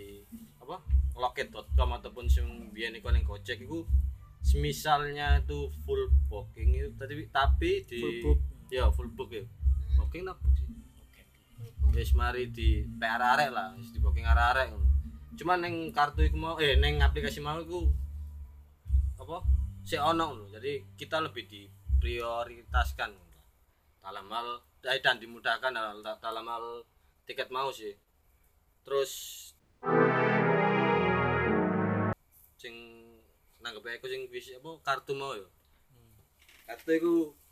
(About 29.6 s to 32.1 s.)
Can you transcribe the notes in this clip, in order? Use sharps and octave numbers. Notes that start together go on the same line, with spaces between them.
C3 E3 G#3 B3 G4 A4
C3 E3 G3 G#4 A#4
E2 B2 F#3
G#2 D#3 F#3 A3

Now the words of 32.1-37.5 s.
sing nanggep aku sing wis apa kartu mau yo. Kartu iku